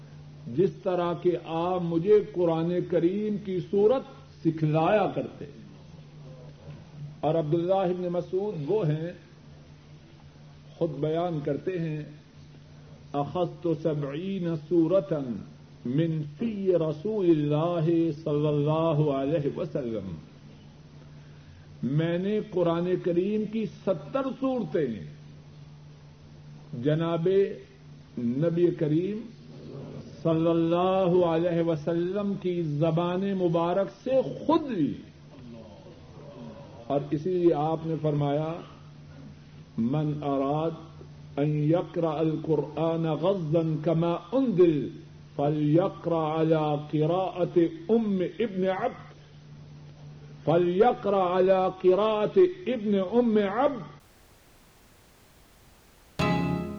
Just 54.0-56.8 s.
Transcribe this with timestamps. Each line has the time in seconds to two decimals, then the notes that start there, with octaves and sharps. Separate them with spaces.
56.19 E2 C#3 F3 G#3 E5